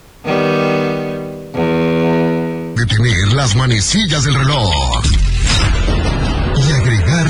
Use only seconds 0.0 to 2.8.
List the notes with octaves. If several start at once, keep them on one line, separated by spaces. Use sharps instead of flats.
D#3 G3 B3
E2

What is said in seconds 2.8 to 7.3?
detener las manecillas del reloj. Y agregar